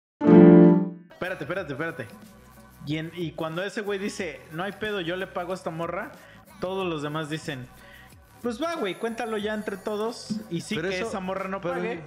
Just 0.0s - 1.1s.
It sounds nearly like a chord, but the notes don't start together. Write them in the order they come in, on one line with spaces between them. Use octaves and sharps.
D4 A3 F3 G3 E4